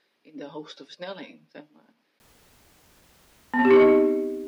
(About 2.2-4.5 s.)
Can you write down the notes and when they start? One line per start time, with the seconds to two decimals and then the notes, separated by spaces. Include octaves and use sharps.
3.54 B3
3.59 C4
3.65 G4
3.70 D#4
3.76 D#5